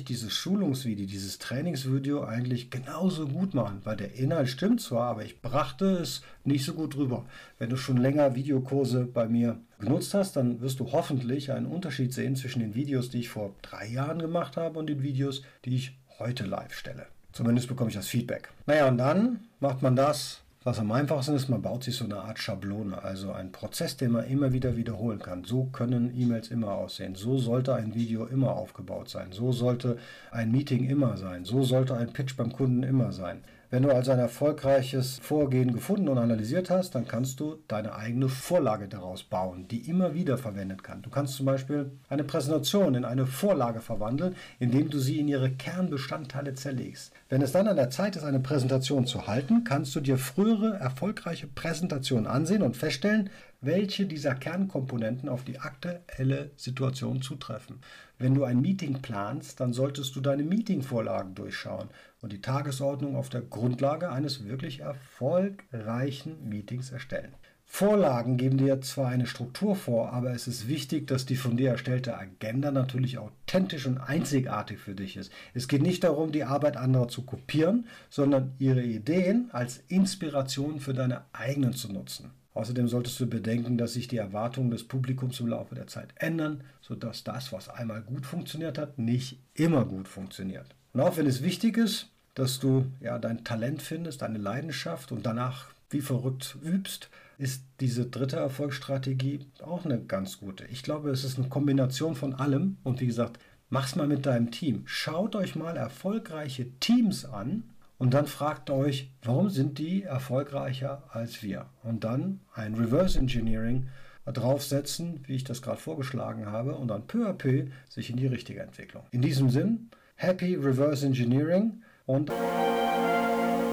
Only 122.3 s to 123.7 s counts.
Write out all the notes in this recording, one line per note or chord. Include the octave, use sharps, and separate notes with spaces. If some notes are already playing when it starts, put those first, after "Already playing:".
Already playing: F3 A#3 C#4
G5
F5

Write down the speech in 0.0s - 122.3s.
dieses Schulungsvideo, dieses Trainingsvideo eigentlich genauso gut machen, weil der Inhalt stimmt zwar, aber ich brachte es nicht so gut rüber. Wenn du schon länger Videokurse bei mir genutzt hast, dann wirst du hoffentlich einen Unterschied sehen zwischen den Videos, die ich vor drei Jahren gemacht habe und den Videos, die ich heute live stelle. Zumindest bekomme ich das Feedback. Naja, und dann macht man das was am einfachsten ist, man baut sich so eine Art Schablone, also einen Prozess, den man immer wieder wiederholen kann. So können E-Mails immer aussehen. So sollte ein Video immer aufgebaut sein. So sollte ein Meeting immer sein. So sollte ein Pitch beim Kunden immer sein. Wenn du also ein erfolgreiches Vorgehen gefunden und analysiert hast, dann kannst du deine eigene Vorlage daraus bauen, die immer wieder verwendet kann. Du kannst zum Beispiel eine Präsentation in eine Vorlage verwandeln, indem du sie in ihre Kernbestandteile zerlegst. Wenn es dann an der Zeit ist, eine Präsentation zu halten, kannst du dir frühere erfolgreiche Präsentationen ansehen und feststellen, welche dieser Kernkomponenten auf die aktuelle Situation zutreffen. Wenn du ein Meeting planst, dann solltest du deine Meetingvorlagen durchschauen und die Tagesordnung auf der Grundlage eines wirklich erfolgreichen Meetings erstellen. Vorlagen geben dir zwar eine Struktur vor, aber es ist wichtig, dass die von dir erstellte Agenda natürlich authentisch und einzigartig für dich ist. Es geht nicht darum, die Arbeit anderer zu kopieren, sondern ihre Ideen als Inspiration für deine eigenen zu nutzen. Außerdem solltest du bedenken, dass sich die Erwartungen des Publikums im Laufe der Zeit ändern, sodass das, was einmal gut funktioniert hat, nicht immer gut funktioniert. Und auch wenn es wichtig ist, dass du ja dein Talent findest, deine Leidenschaft und danach wie verrückt übst, ist diese dritte Erfolgsstrategie auch eine ganz gute. Ich glaube, es ist eine Kombination von allem. Und wie gesagt, mach's mal mit deinem Team. Schaut euch mal erfolgreiche Teams an und dann fragt euch, warum sind die erfolgreicher als wir? Und dann ein Reverse Engineering draufsetzen, wie ich das gerade vorgeschlagen habe, und dann peu à peu sich in die richtige Entwicklung. In diesem Sinn, happy Reverse Engineering und